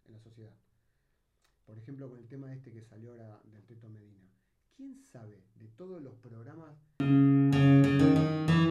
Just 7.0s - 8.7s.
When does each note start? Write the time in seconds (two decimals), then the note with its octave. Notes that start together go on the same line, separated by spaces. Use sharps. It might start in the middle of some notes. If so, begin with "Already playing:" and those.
Already playing: C#3
7.52 C#3
7.84 C#3
7.99 D#3
8.16 D#3
8.48 E3